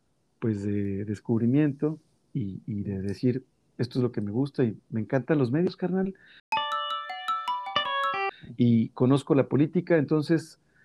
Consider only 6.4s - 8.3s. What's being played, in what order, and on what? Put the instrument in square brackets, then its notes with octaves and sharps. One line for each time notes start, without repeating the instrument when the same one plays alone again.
[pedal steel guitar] D5 [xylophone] A5
[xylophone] E6
E6
F#5
E6
B5
G5
[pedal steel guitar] D5
[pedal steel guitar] C#5 [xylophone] B5
[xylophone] E6
[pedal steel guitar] G4